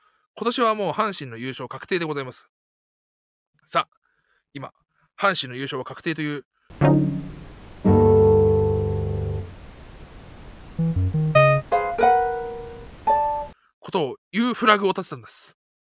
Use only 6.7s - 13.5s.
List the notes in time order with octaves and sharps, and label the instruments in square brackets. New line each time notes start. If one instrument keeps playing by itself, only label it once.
[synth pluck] D3 F3 F#3 C#4 D#4
[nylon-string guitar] D2 G2 A3 A#3 D#4
[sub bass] E3
F#2
D#3
[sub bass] C#3 [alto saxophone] D#5
[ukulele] G#4 B4 C5 F5
A#4 B4 F#5
D5 A5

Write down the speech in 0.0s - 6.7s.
今年はもう阪神の優勝確定でございます。さあ、今、阪神の優勝は確定という